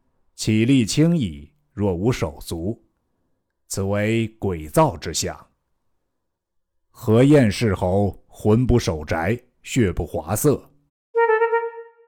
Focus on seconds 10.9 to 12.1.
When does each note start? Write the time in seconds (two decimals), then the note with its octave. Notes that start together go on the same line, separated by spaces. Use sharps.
11.15 A#4
11.27 A4
11.39 A#4
11.51 A#4